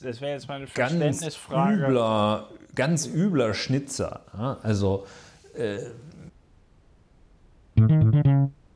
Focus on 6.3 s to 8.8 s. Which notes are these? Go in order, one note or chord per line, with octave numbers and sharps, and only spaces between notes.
A2
D#3
A2
D3
C#3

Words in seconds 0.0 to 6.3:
das wäre jetzt mal eine Verständnisfrage. Ganz übler, ganz übler Schnitzer. Also äh,